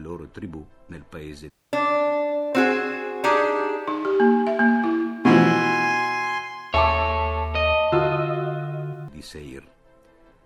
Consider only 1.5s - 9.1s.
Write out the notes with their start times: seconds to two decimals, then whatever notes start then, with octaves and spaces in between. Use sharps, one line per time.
1.73 D4
2.55 C4 F#4 G#4
3.24 D4 D#4 G4 G#4
3.88 D#4
4.05 G4
4.20 A#3
4.47 E5
4.59 A#3
4.84 E4
5.25 B2 E3 F3 G#5 C6
6.74 D#2 A4 C#5 E5 A5 D6 E6
7.55 D#5
7.92 D3 F4 F#4 E6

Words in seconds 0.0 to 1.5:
loro tribù nel paese